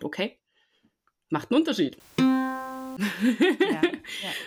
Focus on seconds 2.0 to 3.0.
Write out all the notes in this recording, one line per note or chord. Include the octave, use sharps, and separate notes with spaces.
C4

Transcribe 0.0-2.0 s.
okay, macht einen Unterschied.